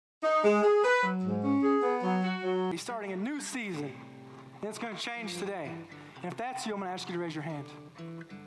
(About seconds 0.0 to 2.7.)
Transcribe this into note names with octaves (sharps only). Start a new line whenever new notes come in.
D#4
G#3
G#4
B4
F#3
G#2
C#4
G#4
B3
F#3
F#4
F#3